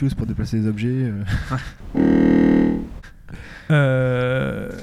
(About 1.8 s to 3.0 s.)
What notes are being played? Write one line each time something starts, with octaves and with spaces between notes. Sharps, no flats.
D#1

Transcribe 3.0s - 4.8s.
Euh.